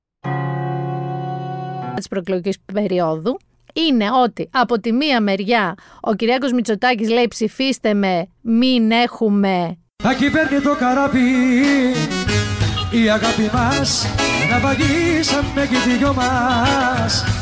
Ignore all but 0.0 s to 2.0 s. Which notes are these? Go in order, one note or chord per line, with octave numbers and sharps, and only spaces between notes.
C#3 F3 F#4
B2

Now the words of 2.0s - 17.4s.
της προεκλογικής περίοδου, είναι ότι από τη μία μεριά ο Κυριάκος Μητσοτάκης λέει ψηφίστε με, μην έχουμε... Θα κυβέρνει το καράβι η αγάπη μας να βαγίσαμε και οι δυο μας.